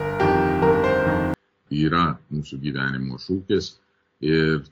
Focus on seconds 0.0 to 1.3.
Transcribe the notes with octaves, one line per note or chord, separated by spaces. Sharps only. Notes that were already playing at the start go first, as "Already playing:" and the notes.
Already playing: G1 A#4
F2 D#3 G4
G1 A#4
C5
F2 D#3